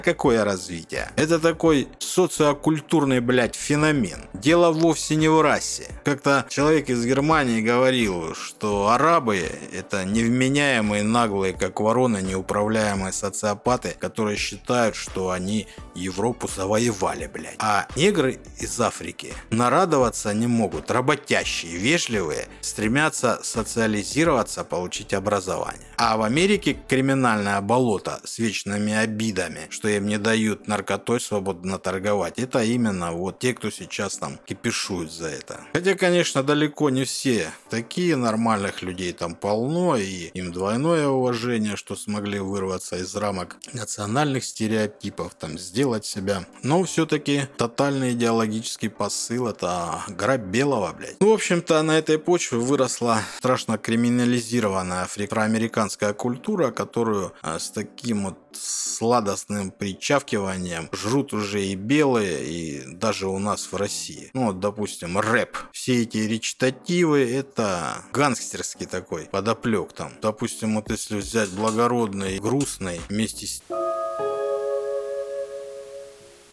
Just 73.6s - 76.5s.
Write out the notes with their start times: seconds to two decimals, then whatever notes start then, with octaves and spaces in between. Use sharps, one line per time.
73.70 F4 C#5 E5 D#6
74.19 G#4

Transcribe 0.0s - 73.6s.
какое развитие. Это такой социокультурный, блядь, феномен. Дело вовсе не в расе. Как-то человек из Германии говорил, что арабы это невменяемые, наглые, как вороны, неуправляемые социопаты, которые считают, что что они Европу завоевали, блядь. А негры из Африки нарадоваться не могут. Работящие, вежливые, стремятся социализироваться, получить образование. А в Америке криминальное болото с вечными обидами, что им не дают наркотой свободно торговать. Это именно вот те, кто сейчас там кипишуют за это. Хотя, конечно, далеко не все такие нормальных людей там полно, и им двойное уважение, что смогли вырваться из рамок национальных стереотипов типов, там, сделать себя. Но все-таки тотальный идеологический посыл– это гора белого, блядь. Ну, в общем-то, на этой почве выросла страшно криминализированная африканская проамериканская культура, которую а, с таким вот сладостным причавкиванием жрут уже и белые, и даже у нас в России. Ну вот, допустим, рэп. Все эти речитативы, это гангстерский такой подоплек там. Допустим, вот если взять благородный, грустный, вместе с